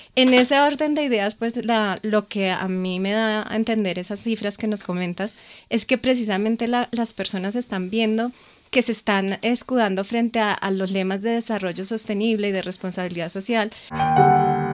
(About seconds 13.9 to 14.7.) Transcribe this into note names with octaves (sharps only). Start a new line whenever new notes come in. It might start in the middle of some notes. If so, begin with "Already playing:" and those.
Already playing: D#2
G5
D3 G3 F#5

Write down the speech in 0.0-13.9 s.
En ese orden de ideas, pues la, lo que a mí me da a entender esas cifras que nos comentas es que precisamente las personas están viendo que se están escudando frente a, los lemas de desarrollo sostenible y de responsabilidad social,